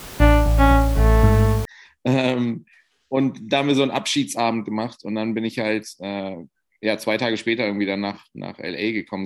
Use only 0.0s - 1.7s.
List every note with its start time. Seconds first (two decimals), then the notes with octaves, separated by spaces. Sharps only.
0.20 A1 D4
0.46 A1
0.59 C#4
0.71 A1
0.97 A1 A3
1.23 G#2